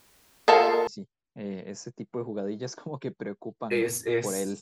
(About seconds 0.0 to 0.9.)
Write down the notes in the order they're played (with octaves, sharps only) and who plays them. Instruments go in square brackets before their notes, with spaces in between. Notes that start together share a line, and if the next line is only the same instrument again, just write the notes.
[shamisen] A#3 [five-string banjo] F4 A4 F5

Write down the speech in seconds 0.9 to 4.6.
sí, eh, ese tipo de jugadillas como que preocupan Es, por él.